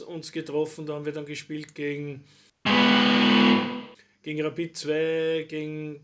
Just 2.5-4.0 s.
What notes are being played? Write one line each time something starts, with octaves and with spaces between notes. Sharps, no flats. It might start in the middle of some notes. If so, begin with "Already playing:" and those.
G#2 B3